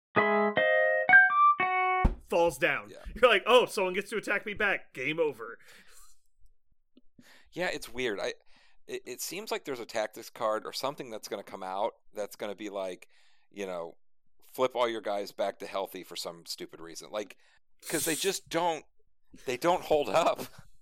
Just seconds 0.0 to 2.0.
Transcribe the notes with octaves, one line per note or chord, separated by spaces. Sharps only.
G#3 G#4 E5 B5 C6
C5 D#5 F5
F#5 G6
D6
F#4 F#5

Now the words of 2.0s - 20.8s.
falls down. Yeah. You're like, oh, someone gets to attack me back. Game over. Yeah, it's weird. I it, it seems like there's a tactics card or something that's going to come out that's going to be like, you know, flip all your guys back to healthy for some stupid reason. Like cuz they just don't they don't hold up.